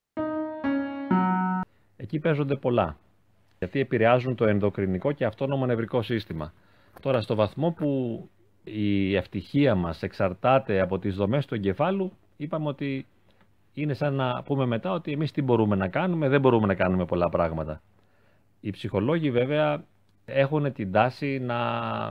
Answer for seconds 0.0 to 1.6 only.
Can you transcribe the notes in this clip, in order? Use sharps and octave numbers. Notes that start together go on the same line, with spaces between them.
D#4
C#4
F#3